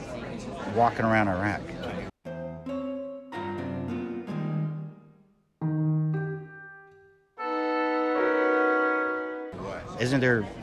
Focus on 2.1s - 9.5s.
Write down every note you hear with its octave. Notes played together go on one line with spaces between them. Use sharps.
E2 C5
C4 C#5
G2 F4 B4 F#5 A#5 B5
F#2 C3 D4
A#3 B3 F4
D#3 E3 G3 G#3 A#3
D#3
G4
B3 D#4 A4
C#4 F#4 A#4 C#5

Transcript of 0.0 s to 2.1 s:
walking around Iraq?